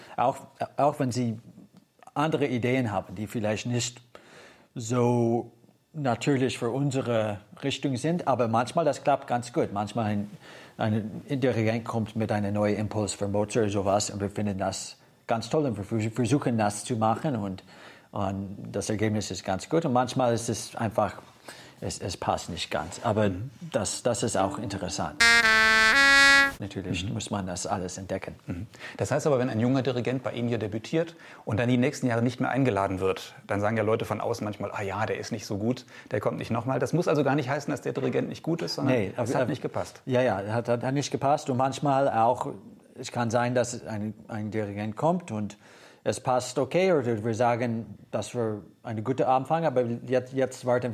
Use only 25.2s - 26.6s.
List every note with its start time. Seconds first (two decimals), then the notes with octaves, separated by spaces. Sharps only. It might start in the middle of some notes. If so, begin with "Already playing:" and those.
Already playing: A#3
25.43 A3
25.93 C#4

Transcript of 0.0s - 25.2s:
auch, auch wenn sie andere Ideen haben, die vielleicht nicht so natürlich für unsere Richtung sind, aber manchmal das klappt ganz gut. Manchmal ein, ein Dirigent kommt mit einem neuen Impuls für Mozart oder sowas und wir finden das ganz toll und wir versuchen das zu machen und, und das Ergebnis ist ganz gut und manchmal ist es einfach es, es passt nicht ganz. Aber mhm. das, das ist auch interessant.